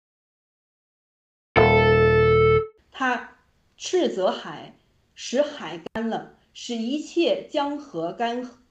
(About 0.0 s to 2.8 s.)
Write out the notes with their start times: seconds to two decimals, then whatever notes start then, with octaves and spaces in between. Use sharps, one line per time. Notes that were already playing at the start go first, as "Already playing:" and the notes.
1.57 D#1 A4